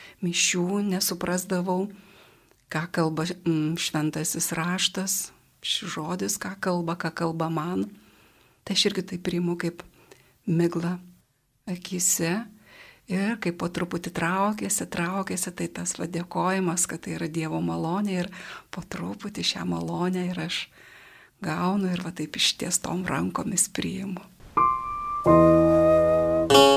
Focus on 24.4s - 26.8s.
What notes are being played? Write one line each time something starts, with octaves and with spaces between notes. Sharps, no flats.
C6 D6
E2 D#5 C6
C#3 C#4